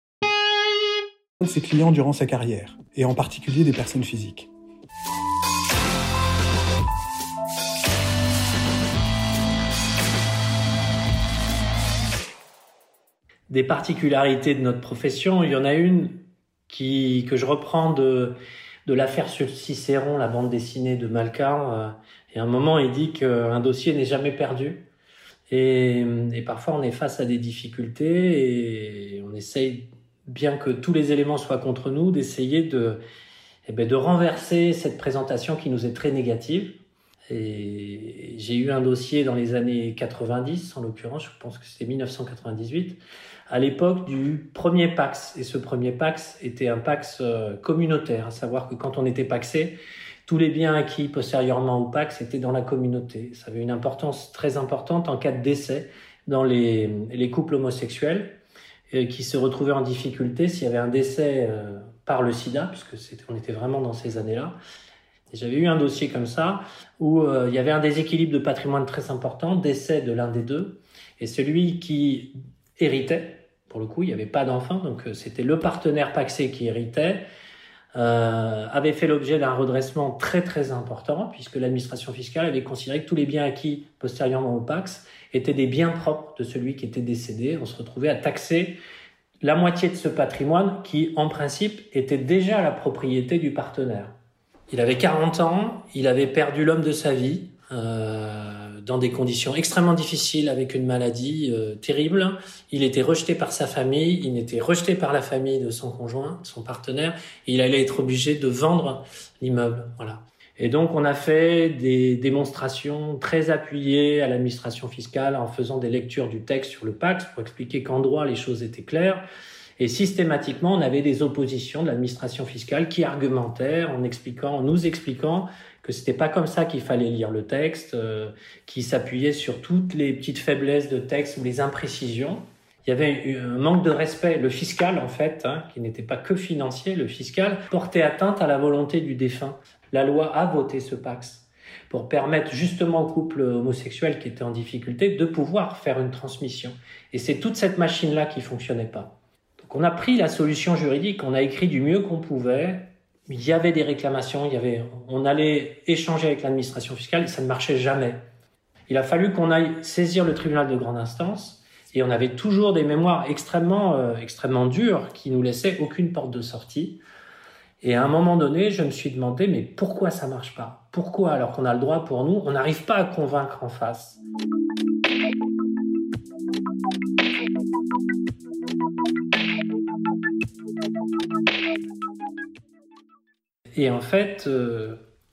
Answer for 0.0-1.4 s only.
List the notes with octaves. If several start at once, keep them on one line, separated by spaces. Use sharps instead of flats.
G#4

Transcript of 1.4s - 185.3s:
de ses clients durant sa carrière, et en particulier des personnes physiques. des particularités de notre profession. Il y en a une qui que je reprends de l'affaire sur Cicéron, la bande dessinée de Malka. Euh, et à un moment, il dit qu'un dossier n'est jamais perdu. Et, et, parfois, on est face à des difficultés et on essaye, bien que tous les éléments soient contre nous, d'essayer de, eh ben, de renverser cette présentation qui nous est très négative. Et j'ai eu un dossier dans les années 90, en l'occurrence, je pense que c'était 1998, à l'époque du premier Pax. Et ce premier Pax était un Pax euh, communautaire, à savoir que quand on était paxé, tous les biens acquis postérieurement au Pax étaient dans la communauté. Ça avait une importance très importante en cas de décès dans les, les couples homosexuels euh, qui se retrouvaient en difficulté s'il y avait un décès euh, par le sida, puisque on était vraiment dans ces années-là. J'avais eu un dossier comme ça où il y avait un déséquilibre de patrimoine très important, décès de l'un des deux, et celui qui héritait pour le coup, il n'y avait pas d'enfant, donc euh, c'était le partenaire paxé qui héritait, euh, avait fait l'objet d'un redressement très très important, puisque l'administration fiscale avait considéré que tous les biens acquis postérieurement au Pax étaient des biens propres de celui qui était décédé. On se retrouvait à taxer la moitié de ce patrimoine qui, en principe, était déjà la propriété du partenaire. Il avait 40 ans, il avait perdu l'homme de sa vie. Euh, dans des conditions extrêmement difficiles avec une maladie euh, terrible. Il était rejeté par sa famille, il était rejeté par la famille de son conjoint, son partenaire, et il allait être obligé de vendre l'immeuble. Voilà. Et donc on a fait des démonstrations très appuyées à l'administration fiscale en faisant des lectures du texte sur le pacte pour expliquer qu'en droit les choses étaient claires. Et systématiquement, on avait des oppositions de l'administration fiscale qui argumentaient en expliquant, en nous expliquant que c'était pas comme ça qu'il fallait lire le texte, euh, qui s'appuyait sur toutes les petites faiblesses de texte ou les imprécisions. Il y avait un manque de respect. Le fiscal, en fait, hein, qui n'était pas que financier, le fiscal portait atteinte à la volonté du défunt. La loi a voté ce Pax pour permettre justement aux couples homosexuels qui étaient en difficulté de pouvoir faire une transmission. Et c'est toute cette machine-là qui fonctionnait pas. Donc on a pris la solution juridique, on a écrit du mieux qu'on pouvait, il y avait des réclamations, il y avait, on allait échanger avec l'administration fiscale et ça ne marchait jamais. Il a fallu qu'on aille saisir le tribunal de grande instance et on avait toujours des mémoires extrêmement, euh, extrêmement dures qui nous laissaient aucune porte de sortie. Et à un moment donné, je me suis demandé, mais pourquoi ça marche pas? Pourquoi, alors qu'on a le droit pour nous, on n'arrive pas à convaincre en face? Et en fait, euh,